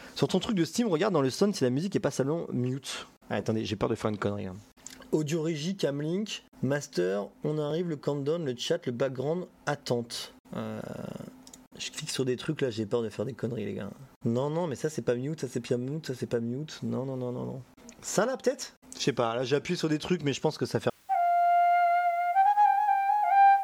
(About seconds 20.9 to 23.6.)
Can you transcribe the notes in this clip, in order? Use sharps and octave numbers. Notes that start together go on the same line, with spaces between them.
G5
F5
G5
G#5
G#5
G5
G#5
G5
G#5
F5
G5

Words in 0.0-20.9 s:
Sur ton truc de Steam, regarde dans le son si la musique est pas seulement mute. Ah, attendez, j'ai peur de faire une connerie. hein. Audio régie, camlink, master, on arrive, le countdown, le chat, le background, attente. Euh, je clique sur des trucs là, j'ai peur de faire des conneries, les gars. Non, non, mais ça c'est pas mute, ça c'est pas mute, ça c'est pas mute. Non, non, non, non, non. Ça là peut-être? Je sais pas, là j'ai appuyé sur des trucs, mais je pense que ça fait